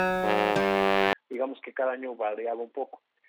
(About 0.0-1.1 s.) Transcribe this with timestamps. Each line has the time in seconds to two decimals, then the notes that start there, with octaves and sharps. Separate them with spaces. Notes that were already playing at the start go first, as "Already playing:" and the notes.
Already playing: F#3
0.23 G#2
0.56 G2 G3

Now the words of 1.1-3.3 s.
Digamos que cada año variaba un poco.